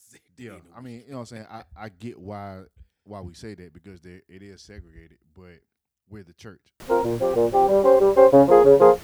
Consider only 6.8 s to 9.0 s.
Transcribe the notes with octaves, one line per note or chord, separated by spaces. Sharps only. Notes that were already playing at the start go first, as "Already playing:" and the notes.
C4 F4 A#4
A#2
F3 C4 G4
A#2
F3 C4 G4
G3
C#4 G4 C5
G3
C#4 G4 C5
C#3
F3 A#3 F4 G#4
C#3
F3 A#3 F4 G#4